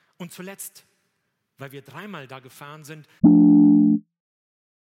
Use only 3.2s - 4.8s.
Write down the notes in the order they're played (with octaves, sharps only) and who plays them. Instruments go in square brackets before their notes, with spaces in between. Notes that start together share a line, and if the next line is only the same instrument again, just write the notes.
[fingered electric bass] F3 A3 D4